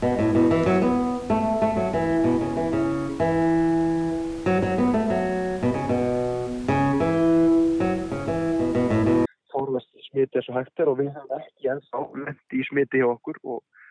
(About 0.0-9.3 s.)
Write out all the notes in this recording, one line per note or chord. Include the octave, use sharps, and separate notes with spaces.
B2
A2
B2
E3
F#3
B3
A3
A3
F#3
E3
B2
C#3
E3
C#3
E3
F#3
F#3
B3
A3
F#3
B2
C#3
B2
C#3
E3
F#3
C#3
E3
B2
B2
A2
B2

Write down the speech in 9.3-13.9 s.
fórvast smiti eins og hægt er og við hefum ekki ennþá lendi í smiti hjá okkur og